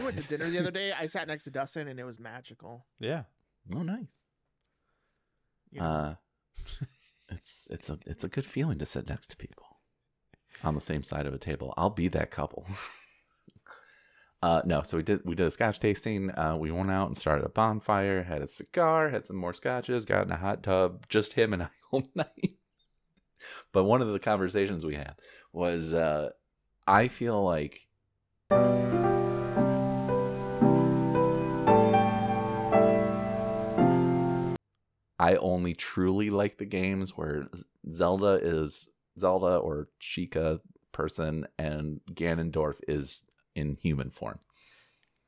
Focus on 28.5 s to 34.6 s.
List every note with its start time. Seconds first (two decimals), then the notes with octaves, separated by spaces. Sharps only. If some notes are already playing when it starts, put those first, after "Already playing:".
28.51 B2 G3 D5
28.92 F4
29.04 G4
29.56 C3 G3
30.09 B4
30.61 C3 E3 G3
31.15 B4
31.67 A2 G3 A5
31.93 G5
32.72 A2 G3 E5
33.78 C3 F3 F5